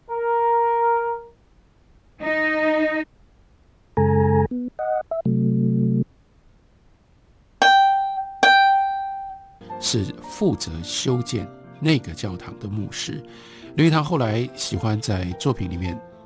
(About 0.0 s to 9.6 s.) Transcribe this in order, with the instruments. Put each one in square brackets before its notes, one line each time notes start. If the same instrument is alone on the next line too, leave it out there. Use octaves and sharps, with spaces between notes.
[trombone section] A#4
[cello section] D#4
[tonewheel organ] F#2 C#3 G#3 A4 G#5 A#5
B3
D#5 F#5
E5
C3 F#3 A3
[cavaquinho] G5
G5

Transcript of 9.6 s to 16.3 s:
是负责修建那个教堂的牧师。林语堂后来喜欢在作品里面